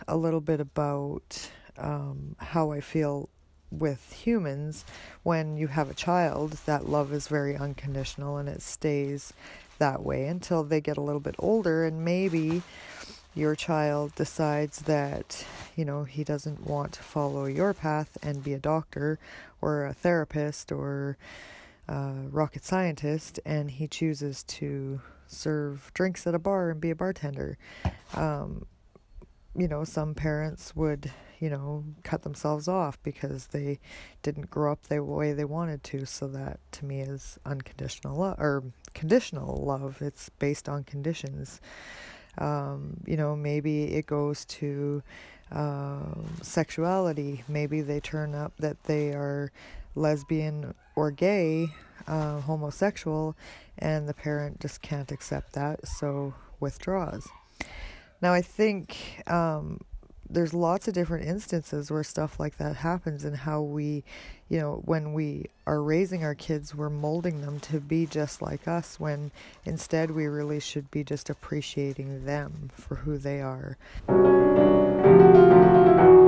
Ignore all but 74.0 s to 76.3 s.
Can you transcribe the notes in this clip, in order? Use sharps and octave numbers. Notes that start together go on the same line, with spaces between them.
C2 B2 F#3 C#4
C#4
D4
C2 B2 F#3 D4
F#4
D2 C3 F3 G4
F#4
F4
D2 C3 F3 G4
F#4
F4
E4
E2 B2 F#3 F#4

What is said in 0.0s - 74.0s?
a little bit about um, how I feel with humans when you have a child that love is very unconditional and it stays that way until they get a little bit older and maybe your child decides that, you know, he doesn't want to follow your path and be a doctor or a therapist or a rocket scientist, and he chooses to serve drinks at a bar and be a bartender. Um, you know, some parents would, you know, cut themselves off because they didn't grow up the way they wanted to. So that to me is unconditional love or conditional love. It's based on conditions. Um, you know, maybe it goes to um, sexuality. Maybe they turn up that they are lesbian or gay, uh, homosexual, and the parent just can't accept that, so withdraws. Now, I think um, there's lots of different instances where stuff like that happens and how we you know when we are raising our kids we're molding them to be just like us when instead we really should be just appreciating them for who they are.